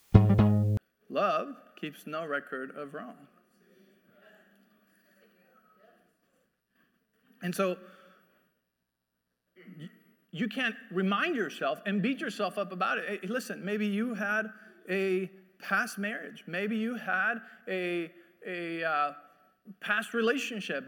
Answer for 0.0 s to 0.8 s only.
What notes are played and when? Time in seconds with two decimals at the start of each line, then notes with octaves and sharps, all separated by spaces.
0.14 G#2 G3
0.29 G3
0.38 G#2 G#3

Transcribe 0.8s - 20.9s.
Love keeps no record of wrong. And so, you can't remind yourself and beat yourself up about it. Hey, listen, maybe you had a past marriage. Maybe you had a, a uh, past relationship.